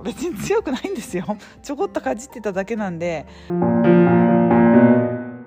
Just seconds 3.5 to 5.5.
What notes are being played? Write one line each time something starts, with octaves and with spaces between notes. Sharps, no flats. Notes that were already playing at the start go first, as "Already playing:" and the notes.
Already playing: F3
A#2
F3
A#2
F3
A#2
B2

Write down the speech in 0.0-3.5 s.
別に強くないんですよ。ちょこっとかじってただけなんで